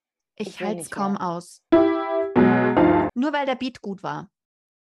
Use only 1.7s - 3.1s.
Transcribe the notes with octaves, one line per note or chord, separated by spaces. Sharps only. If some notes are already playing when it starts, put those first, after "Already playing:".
E4 G4
B2 F#3 G#3
D2 G2 F3 D#4 F5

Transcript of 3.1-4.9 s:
Nur weil der Beat gut war.